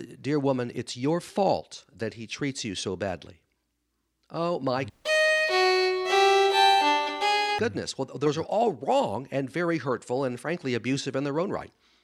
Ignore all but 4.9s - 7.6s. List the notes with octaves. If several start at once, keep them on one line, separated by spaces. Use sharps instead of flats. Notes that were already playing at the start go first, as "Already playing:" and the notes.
D#5
F#4
G4 E5
G5 A5
D4
G#4